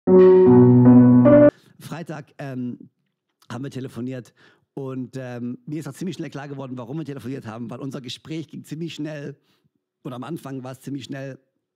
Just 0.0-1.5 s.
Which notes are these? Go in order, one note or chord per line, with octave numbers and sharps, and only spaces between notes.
F#3
B2
B3
D4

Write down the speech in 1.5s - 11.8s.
Freitag ähm, haben wir telefoniert. Und ähm, mir ist auch ziemlich schnell klar geworden, warum wir telefoniert haben, weil unser Gespräch ging ziemlich schnell und am Anfang war es ziemlich schnell